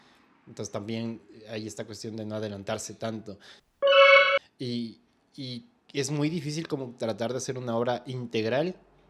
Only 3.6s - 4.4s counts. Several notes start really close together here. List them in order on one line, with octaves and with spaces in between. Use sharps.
C#5 F#6 E6 C#6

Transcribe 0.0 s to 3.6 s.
Entonces también hay esta cuestión de no adelantarse tanto.